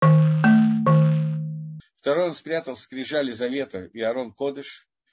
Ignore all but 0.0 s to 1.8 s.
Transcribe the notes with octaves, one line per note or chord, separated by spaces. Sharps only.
D#3
A3
D#3